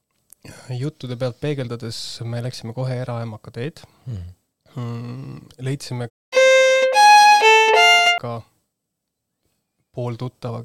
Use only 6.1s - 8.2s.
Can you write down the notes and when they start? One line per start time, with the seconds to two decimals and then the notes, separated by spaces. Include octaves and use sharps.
6.33 C5
6.94 G#5
7.43 A4
7.75 F5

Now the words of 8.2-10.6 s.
ka pooltuttava,